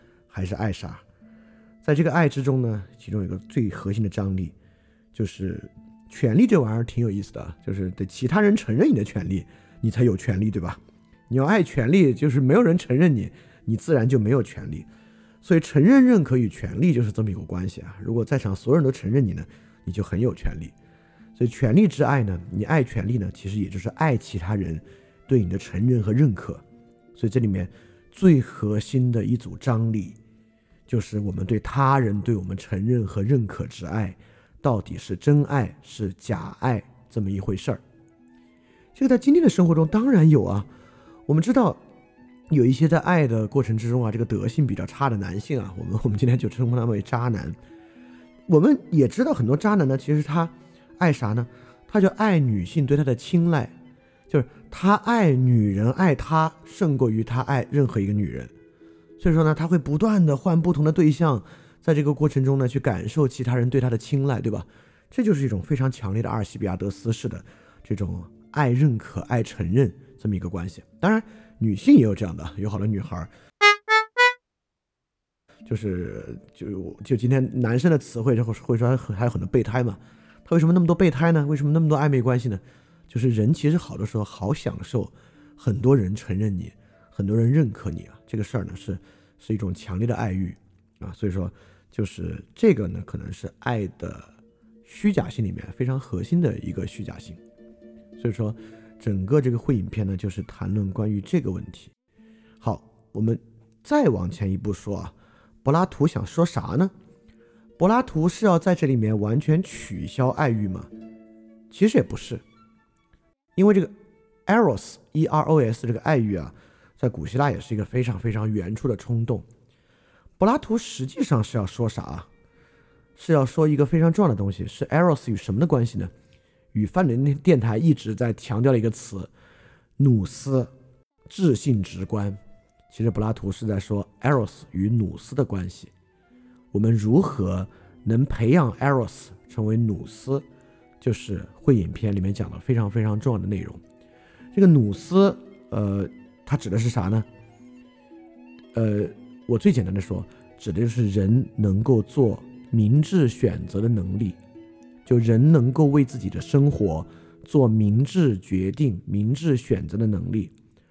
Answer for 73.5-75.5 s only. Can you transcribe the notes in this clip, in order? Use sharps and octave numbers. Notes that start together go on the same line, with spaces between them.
G#4
A4
B4